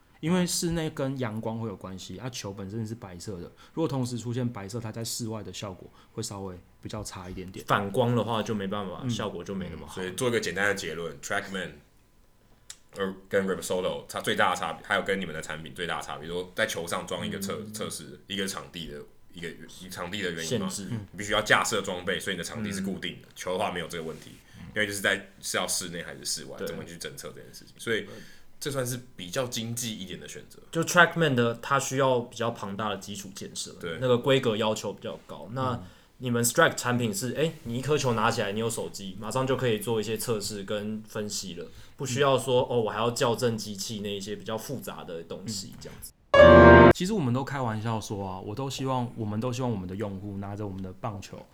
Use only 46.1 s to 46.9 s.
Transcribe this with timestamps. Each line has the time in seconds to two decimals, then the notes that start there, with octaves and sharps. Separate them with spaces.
46.34 C#5
46.39 E2 C3 F3 A#3 D5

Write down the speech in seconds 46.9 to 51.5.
其实我们都开玩笑说啊，我都希望，我们都希望我们的用户拿着我们的棒球